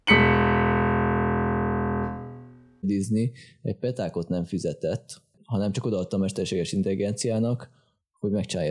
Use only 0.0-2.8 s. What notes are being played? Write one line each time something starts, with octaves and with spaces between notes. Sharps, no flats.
E1 B6 C#7 F#7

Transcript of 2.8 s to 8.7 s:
Disney egy petákot nem fizetett, hanem csak odaadta a mesterséges intelligenciának, hogy megcsinálja